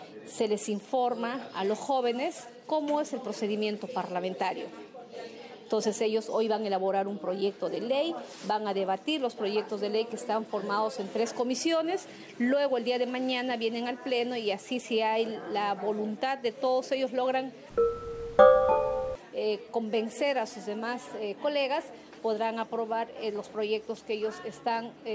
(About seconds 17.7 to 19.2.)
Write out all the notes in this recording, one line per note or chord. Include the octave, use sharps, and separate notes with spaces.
A#4
C5 D5 G5 D6 D#6
A4 A5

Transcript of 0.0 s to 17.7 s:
se les informa a los jóvenes cómo es el procedimiento parlamentario. Entonces ellos hoy van a elaborar un proyecto de ley, van a debatir los proyectos de ley que están formados en tres comisiones, luego el día de mañana vienen al Pleno y así si hay la voluntad de todos ellos logran